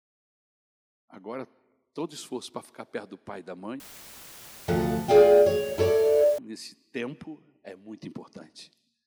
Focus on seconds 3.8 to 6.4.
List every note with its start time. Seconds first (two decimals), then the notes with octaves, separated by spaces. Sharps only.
4.68 D2 C3 F3 A4 F5 F#5
5.08 F4 G#4 D5 F5 G5
5.46 C#5
5.78 E4 A4 C#5 D5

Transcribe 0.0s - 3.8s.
Agora, todo esforço para ficar perto do pai e da mãe,